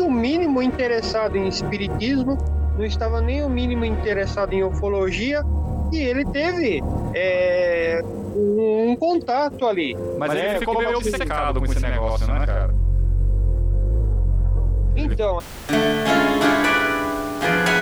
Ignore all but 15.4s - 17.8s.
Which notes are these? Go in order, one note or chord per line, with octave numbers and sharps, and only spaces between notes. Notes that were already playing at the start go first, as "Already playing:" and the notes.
D3 A3
G#3 C#4 E4 F4 A4
D4 E4 F4 G4 G#4 C#5
B4 D5 E5 B5
E2 F3 G#4 B4 D5
B4 C#5 E5 F#5 G#5 B5